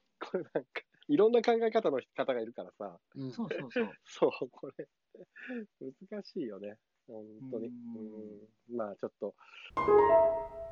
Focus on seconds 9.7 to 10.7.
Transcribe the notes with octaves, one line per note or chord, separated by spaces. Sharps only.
C6
G#4
A#5
E5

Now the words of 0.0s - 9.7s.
これなんか、いろんな考え方の方がいるからさ、うんそうそうそう。そう、これ、難しいよね。本当に。ううんんまあ、ちょっと、